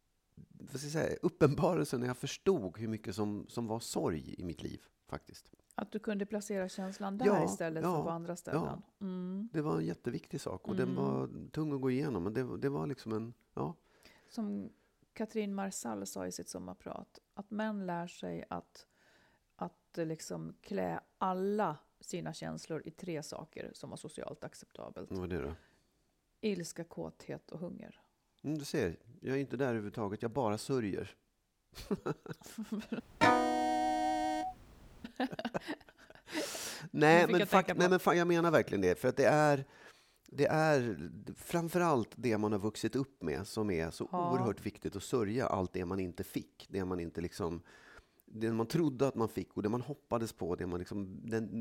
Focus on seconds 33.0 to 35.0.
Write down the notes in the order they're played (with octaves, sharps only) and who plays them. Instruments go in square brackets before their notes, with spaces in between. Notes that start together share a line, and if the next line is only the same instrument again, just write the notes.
[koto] B3 F4 A#4 [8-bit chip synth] D#4 [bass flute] F#5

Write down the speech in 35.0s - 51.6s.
nej, men på. nej, men fan, jag menar verkligen det. För att det är, det är framförallt det man har vuxit upp med som är så Ja. oerhört viktigt att sörja. Allt det man inte fick, det man inte liksom det man trodde att man fick och det man hoppades på, det man liksom, den,